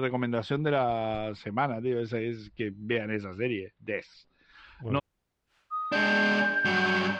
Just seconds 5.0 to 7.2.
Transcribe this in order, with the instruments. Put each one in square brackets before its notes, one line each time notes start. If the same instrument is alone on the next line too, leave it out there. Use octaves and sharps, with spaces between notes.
[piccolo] D#6
[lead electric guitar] G#3 D4 [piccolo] G6
[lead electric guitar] G2 F#3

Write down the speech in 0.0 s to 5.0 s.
recomendación de la semana, tío. Esa es que vean esa serie. Des. Bueno,